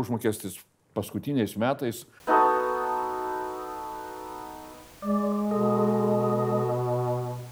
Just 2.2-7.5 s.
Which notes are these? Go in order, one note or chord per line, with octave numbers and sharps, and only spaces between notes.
B3 D#4 F#4 A4
G#3 D5
B2 A4 D#5